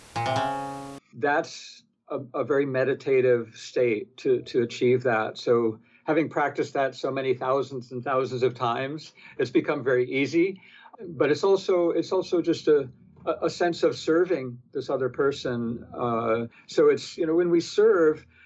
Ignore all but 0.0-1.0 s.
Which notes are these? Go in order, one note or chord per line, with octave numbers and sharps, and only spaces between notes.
A#2
C3
C#3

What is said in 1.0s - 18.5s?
That's a, a, very meditative state to to achieve that. So having practiced that so many thousands and thousands of times, it's become very easy. But it's also it's also just a a sense of serving this other person. Uh, so it's you know when we serve,